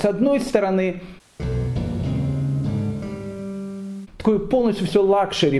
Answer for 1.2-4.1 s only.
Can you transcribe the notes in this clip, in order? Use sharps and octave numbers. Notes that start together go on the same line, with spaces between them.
B1 F2 D3
G1 F#2 A#2 E3
D#2 C#3 G#3 C4
G#2 D3 G3
G3